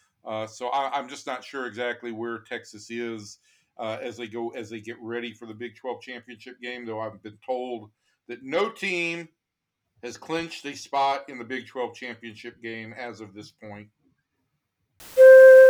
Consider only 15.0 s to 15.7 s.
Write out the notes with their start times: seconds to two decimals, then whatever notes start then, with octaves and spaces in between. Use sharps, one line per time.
15.18 C5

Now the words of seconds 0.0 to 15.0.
Uh, so I, am just not sure exactly where Texas is uh, as they go as they get ready for the Big 12 championship game. Though I've been told that no team has clinched a spot in the Big 12 championship game as of this point.